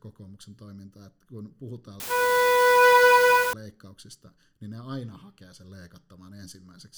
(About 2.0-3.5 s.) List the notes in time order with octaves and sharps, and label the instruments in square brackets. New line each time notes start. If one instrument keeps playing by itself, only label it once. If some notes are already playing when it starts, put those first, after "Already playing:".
[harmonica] B4